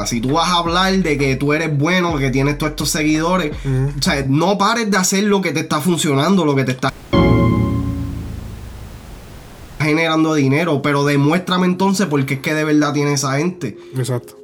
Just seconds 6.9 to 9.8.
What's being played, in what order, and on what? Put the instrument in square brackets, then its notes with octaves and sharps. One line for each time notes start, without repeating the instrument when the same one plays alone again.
[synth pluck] A#1 E2 A2 F#3 C#4 C6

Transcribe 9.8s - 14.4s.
generando dinero, pero demuéstrame entonces por qué es que de verdad tiene esa gente. Exacto.